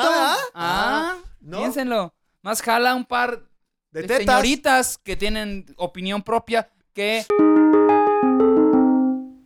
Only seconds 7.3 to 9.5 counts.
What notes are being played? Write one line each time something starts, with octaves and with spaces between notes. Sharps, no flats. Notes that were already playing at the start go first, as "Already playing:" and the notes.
Already playing: G#4
D#4
D#4
G#4
G#5
G#4
C4
A4
D#4
C4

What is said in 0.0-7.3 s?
Ah, Ah, ah, ¿no? piénsenlo. Más jala un par De de, tetas. señoritas que tienen opinión propia que.